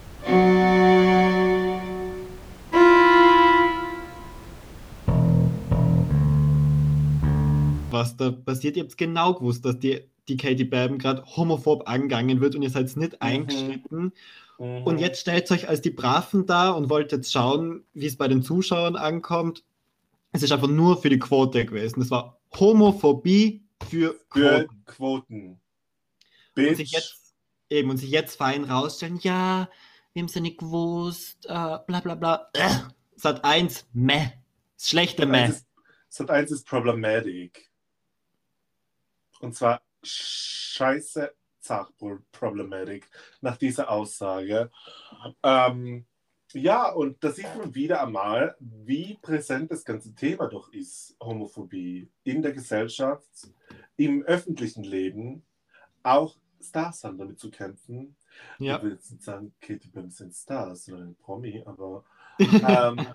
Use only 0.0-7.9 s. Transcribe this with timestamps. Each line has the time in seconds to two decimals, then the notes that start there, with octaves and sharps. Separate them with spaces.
0.22 F#3 F#4 D5
2.73 E4 F4
5.08 E1
5.71 E1
6.10 D2
7.23 D2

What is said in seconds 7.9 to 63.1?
was da passiert. Ihr habt genau gewusst, dass die, die Katie Babben gerade homophob angegangen wird und ihr seid nicht mhm. eingeschritten. Mhm. Und jetzt stellt euch als die Braven da und wollt jetzt schauen, wie es bei den Zuschauern ankommt. Es ist einfach nur für die Quote gewesen. Das war Homophobie für Quoten. Für Quoten. Und sich jetzt eben und sich jetzt fein rausstellen, ja, wir haben es ja nicht gewusst, äh, bla bla bla. Äh, Sat 1, meh. Schlechte meh. Sat 1 ist problematic. Und zwar scheiße Zachbull-Problematic nach dieser Aussage. Ähm, ja, und da sieht man wieder einmal, wie präsent das ganze Thema doch ist, Homophobie in der Gesellschaft, im öffentlichen Leben. Auch Stars haben damit zu kämpfen. Ja. Ich will jetzt nicht sagen, Katie Bim sind Stars oder ein Promi, aber ähm,